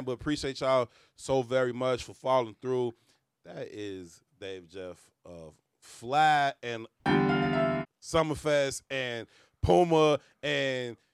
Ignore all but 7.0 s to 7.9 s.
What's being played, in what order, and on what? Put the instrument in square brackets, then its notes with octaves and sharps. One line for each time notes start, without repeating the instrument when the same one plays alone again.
[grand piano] E2 D3 G3 G5
F5
F5
E5